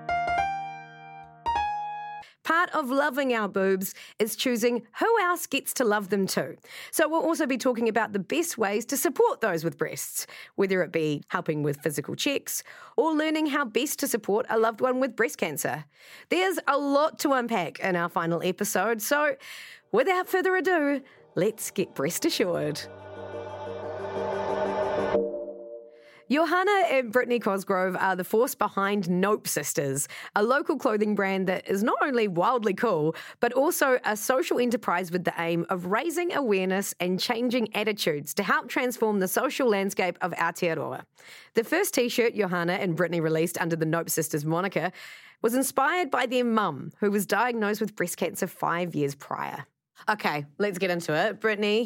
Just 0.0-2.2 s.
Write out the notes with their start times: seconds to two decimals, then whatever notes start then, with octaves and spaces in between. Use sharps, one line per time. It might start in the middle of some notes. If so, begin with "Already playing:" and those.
Already playing: D#3 A#3
0.09 F5
0.27 F5
0.38 G5
1.46 A#5
1.56 G#5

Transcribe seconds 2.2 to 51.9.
Part of loving our boobs is choosing who else gets to love them too. So we'll also be talking about the best ways to support those with breasts, whether it be helping with physical checks or learning how best to support a loved one with breast cancer. There's a lot to unpack in our final episode, so without further ado, let's get breast assured. Johanna and Brittany Cosgrove are the force behind Nope Sisters, a local clothing brand that is not only wildly cool, but also a social enterprise with the aim of raising awareness and changing attitudes to help transform the social landscape of Aotearoa. The first t shirt Johanna and Brittany released under the Nope Sisters moniker was inspired by their mum, who was diagnosed with breast cancer five years prior. Okay, let's get into it. Brittany,